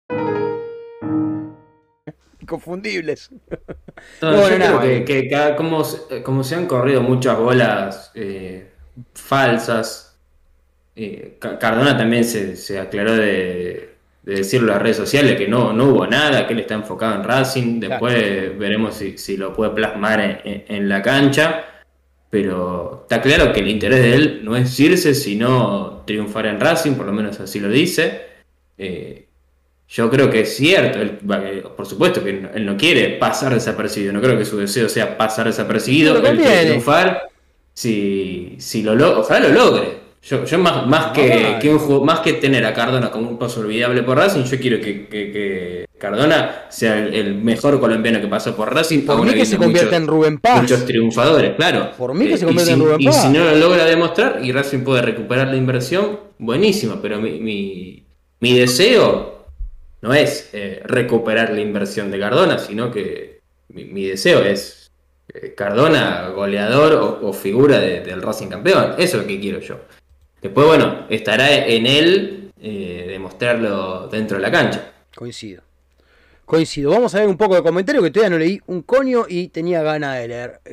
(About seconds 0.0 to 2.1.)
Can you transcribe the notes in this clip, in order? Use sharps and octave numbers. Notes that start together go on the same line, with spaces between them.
A#1 G#2 D#3 B4
A#4
G#4
A#4
A#1 G#2 D#3